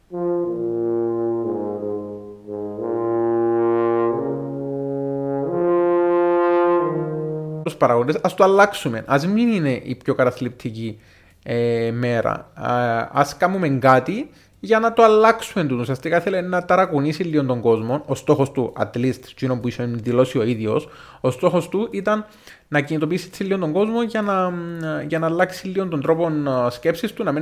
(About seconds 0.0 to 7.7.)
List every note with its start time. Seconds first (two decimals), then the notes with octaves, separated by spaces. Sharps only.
0.12 F3
0.46 A#2
1.46 G#2
1.80 G#2
2.47 G#2
2.80 A#2
4.14 C#3
5.48 F3
6.82 D#3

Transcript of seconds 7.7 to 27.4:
τους παραγωγές, ας το αλλάξουμε. Α μην είναι η πιο καταθλιπτική ε, μέρα. Α κάνουμε κάτι για να το αλλάξουμε τους. Ουσιαστικά θέλει να ταρακουνήσει λίγο τον κόσμο. Ο στόχος του, at least, εκείνο που είχε δηλώσει ο ίδιος, ο στόχος του ήταν να κινητοποιήσει έτσι λίγο τον κόσμο για να, για να αλλάξει λίγο τον τρόπο σκέψης του, να μην